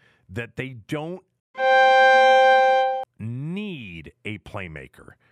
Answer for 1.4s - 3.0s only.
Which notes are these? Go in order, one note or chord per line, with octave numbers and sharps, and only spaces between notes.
C5 G5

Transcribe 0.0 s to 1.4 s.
that they don't